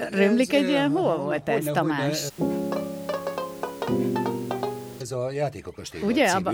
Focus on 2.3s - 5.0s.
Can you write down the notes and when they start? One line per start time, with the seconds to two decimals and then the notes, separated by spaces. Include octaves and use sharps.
2.38 F3 G#3 C#4
2.72 C#5
2.76 D5
3.09 D5
3.14 C#5
3.27 C#5
3.38 C5
3.63 B4
3.82 A#4
3.87 B2 G3 C4 F4 B4
4.16 A4
4.26 A#4
4.51 G4
4.63 G#4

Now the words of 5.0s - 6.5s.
Ez a játékok Ugye?